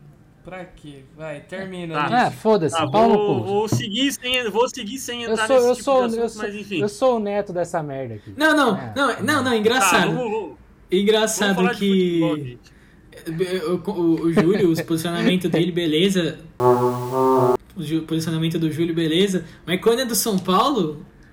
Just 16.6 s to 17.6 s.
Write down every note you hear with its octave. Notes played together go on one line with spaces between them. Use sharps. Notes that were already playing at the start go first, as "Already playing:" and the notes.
Already playing: B2
C3
B2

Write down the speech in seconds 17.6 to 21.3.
O posicionamento do Júlio, beleza. Mas quando é do São Paulo,